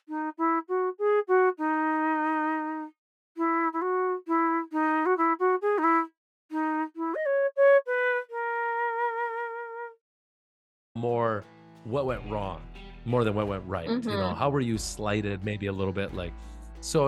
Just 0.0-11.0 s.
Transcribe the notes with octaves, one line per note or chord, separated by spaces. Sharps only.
D#4
E4
F#4
G#4
F#4
D#4
E4
E4
F#4
E4
D#4
F#4
E4
F#4
G#4
D#4
E4
D#4
E4
D#5
C#5
C#5
B4
A#4